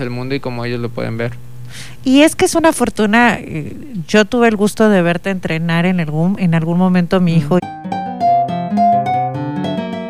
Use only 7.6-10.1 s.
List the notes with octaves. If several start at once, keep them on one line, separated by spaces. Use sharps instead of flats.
D#3 G5
F#3
G5
B3
F5
C3
F3 E5
G#3
F5
C3
F#5
C3
D3
F#3
E5
A#3
E5